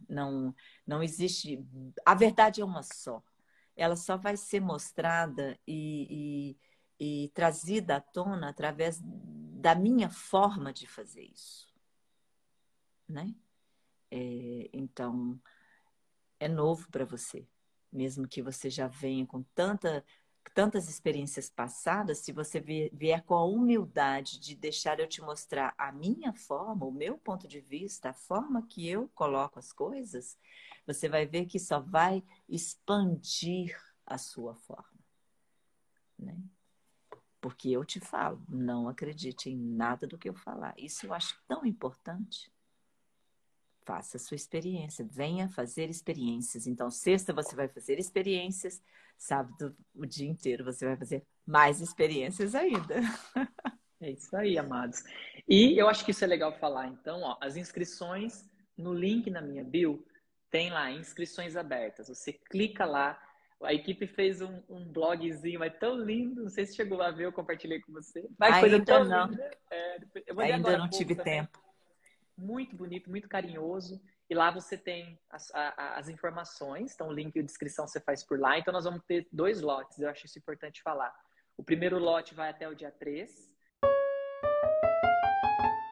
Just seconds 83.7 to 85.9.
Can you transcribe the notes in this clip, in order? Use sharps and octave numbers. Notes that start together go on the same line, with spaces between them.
C#5
D5
D#5
E5
F5
G5
G#5
G#5
A5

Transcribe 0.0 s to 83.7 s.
Não, não existe. A verdade é uma só. Ela só vai ser mostrada e, e e trazida à tona através da minha forma de fazer isso. Né? É, então, é novo para você. mesmo que você já venha com tanta, tantas experiências passadas, se você vier com a humildade de deixar eu te mostrar a minha forma, o meu ponto de vista, a forma que eu coloco as coisas, você vai ver que só vai expandir a sua forma. Né? Porque eu te falo, não acredite em nada do que eu falar. Isso eu acho tão importante. Faça a sua experiência, venha fazer experiências. Então, sexta você vai fazer experiências, sábado o dia inteiro você vai fazer mais experiências ainda. É isso aí, amados. E eu acho que isso é legal falar. Então, ó, as inscrições no link na minha bio tem lá inscrições abertas. Você clica lá. A equipe fez um, um blogzinho, mas tão lindo. Não sei se chegou a ver, eu compartilhei com você. Mas coisa tão não. linda. É, Ainda não tive também. tempo muito bonito, muito carinhoso. E lá você tem as, a, as informações, então o link e a descrição você faz por lá. Então nós vamos ter dois lotes, eu acho isso importante falar. O primeiro lote vai até o dia 3,